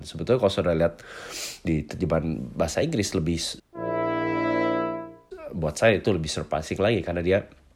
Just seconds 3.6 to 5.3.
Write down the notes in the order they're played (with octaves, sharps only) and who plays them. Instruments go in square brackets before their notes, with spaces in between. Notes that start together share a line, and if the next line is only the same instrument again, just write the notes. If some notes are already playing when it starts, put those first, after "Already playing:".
[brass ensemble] A#1 E4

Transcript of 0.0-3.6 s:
Sebetulnya kalau saudara lihat di terjemahan bahasa Inggris lebih